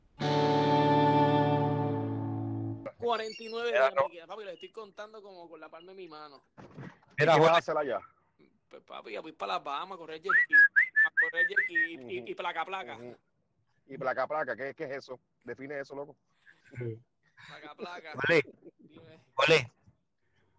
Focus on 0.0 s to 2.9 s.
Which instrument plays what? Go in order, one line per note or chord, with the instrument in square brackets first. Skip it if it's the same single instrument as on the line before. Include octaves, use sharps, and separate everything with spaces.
[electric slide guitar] A2 C#4 F#4 [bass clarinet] D3 [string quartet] D4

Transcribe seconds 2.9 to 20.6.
49 Mira, días no. me papi, los estoy contando como con la palma de mi mano. Mira, ¿Qué vas a hacer allá? Pues papi, ya voy para las Bahamas a correr jet y, y- y placa placa. Y placa, placa, ¿qué, ¿qué es eso? Define eso, loco. Placa placa. Jorge.